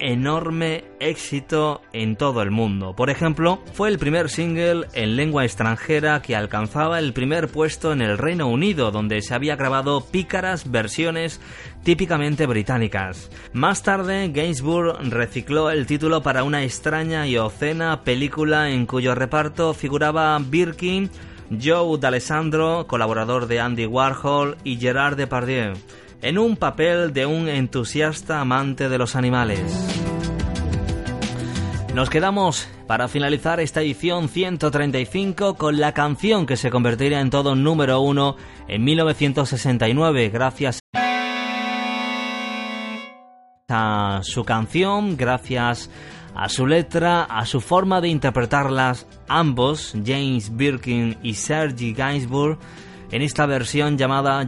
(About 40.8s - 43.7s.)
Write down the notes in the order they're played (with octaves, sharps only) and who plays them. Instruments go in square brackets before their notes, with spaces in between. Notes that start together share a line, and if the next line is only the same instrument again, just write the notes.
[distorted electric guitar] A3 [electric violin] B3 [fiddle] C5 C#5 [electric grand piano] F#5 G#6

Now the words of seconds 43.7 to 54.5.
a su canción, gracias a su letra, a su forma de interpretarlas ambos, James Birkin y Sergi Gainsbourg, en esta versión llamada